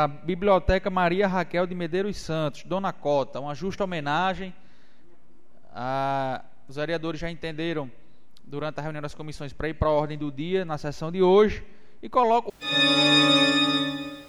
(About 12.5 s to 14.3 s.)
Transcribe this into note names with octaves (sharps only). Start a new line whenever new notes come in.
D3 C#4 D#6 A6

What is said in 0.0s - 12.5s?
a Biblioteca Maria Raquel de Medeiros Santos, Dona Cota, uma justa homenagem. Ah, os vereadores já entenderam durante a reunião das comissões para ir para a ordem do dia na sessão de hoje e coloca